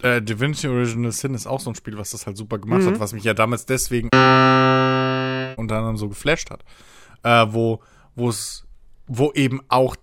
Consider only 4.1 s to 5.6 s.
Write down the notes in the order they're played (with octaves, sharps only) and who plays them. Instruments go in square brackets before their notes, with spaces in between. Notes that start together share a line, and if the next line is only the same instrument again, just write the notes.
[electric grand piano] C3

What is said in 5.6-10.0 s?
unter anderem so geflasht hat. Äh, wo, wo es, wo eben auch